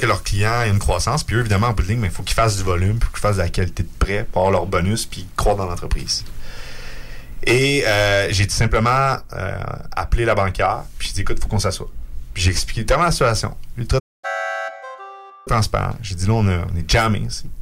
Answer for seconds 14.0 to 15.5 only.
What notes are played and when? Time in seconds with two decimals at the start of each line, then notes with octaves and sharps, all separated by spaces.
14.24 C#5 E5 F#5 G5
14.83 C5
14.99 G4